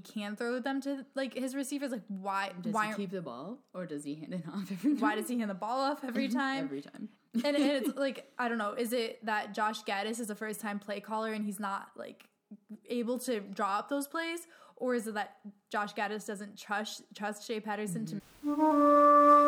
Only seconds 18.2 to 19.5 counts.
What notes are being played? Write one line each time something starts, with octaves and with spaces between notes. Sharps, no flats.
D4
D#4
D4